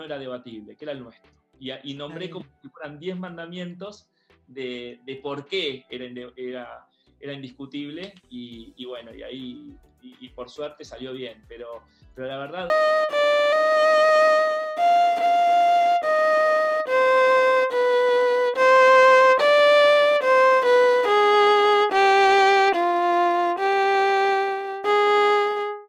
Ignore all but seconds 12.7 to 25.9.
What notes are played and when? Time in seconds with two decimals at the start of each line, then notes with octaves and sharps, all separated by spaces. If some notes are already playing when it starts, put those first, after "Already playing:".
Already playing: D#5
13.12 D5
13.53 D#5
14.78 F5
15.21 F5
16.05 D#5
16.88 C5
17.73 B4
18.57 C5
19.41 D5
20.24 C5
20.65 B4
21.08 G#4
21.92 G4
22.76 F4
23.59 G4
24.86 G#4